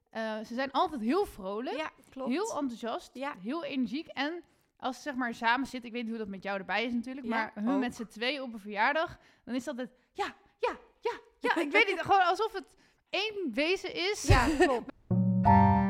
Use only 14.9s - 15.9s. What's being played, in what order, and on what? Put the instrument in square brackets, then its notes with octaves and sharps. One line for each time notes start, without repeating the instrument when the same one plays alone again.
[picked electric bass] A#2 G3 [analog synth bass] F#3
[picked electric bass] D#1 E2 B2 [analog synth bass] G2 [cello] G3 [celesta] F5 A5 A#5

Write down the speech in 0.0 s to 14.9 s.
eh, ze zijn altijd heel vrolijk, ja klopt. heel enthousiast, Ja. heel energiek. En als ze zeg maar samen zitten, ik weet niet hoe dat met jou erbij is natuurlijk, Ja, maar hun ook. met z'n twee op een verjaardag, dan is dat het ja, ja, ja, ja. Ik weet niet, gewoon alsof het één wezen is. Ja, klopt.